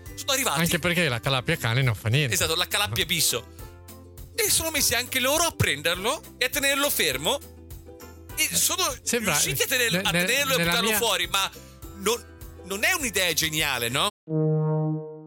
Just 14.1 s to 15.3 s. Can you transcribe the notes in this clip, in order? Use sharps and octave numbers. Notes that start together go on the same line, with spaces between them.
D#3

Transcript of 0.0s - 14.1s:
Sono arrivati. Anche perché la Calapia Cani non fa niente. Esatto, la Calappia Bisso. E sono messi anche loro a prenderlo e a tenerlo fermo. E sono Sembra, riusciti a tenerlo, ne, a tenerlo e a buttarlo mia... fuori, ma non, non è un'idea geniale, no?